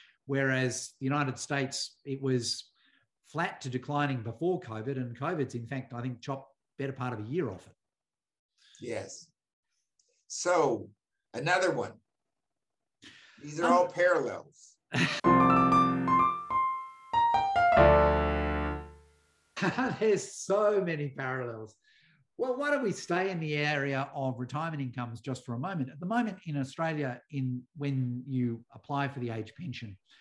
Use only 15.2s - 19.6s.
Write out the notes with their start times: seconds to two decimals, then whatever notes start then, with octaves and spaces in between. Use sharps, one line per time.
15.24 C2 C3 F3 C6
15.40 D6
15.50 E6
15.56 D6
15.72 D6
16.08 C6
16.19 D6
16.50 C6
17.13 A#5
17.34 G5
17.56 F5
17.72 E5
17.77 D2 D3 F3 D5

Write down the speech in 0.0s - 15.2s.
Whereas the United States, it was flat to declining before COVID, and COVID's in fact, I think, chopped better part of a year off it. Yes. So another one. These are um, all parallels.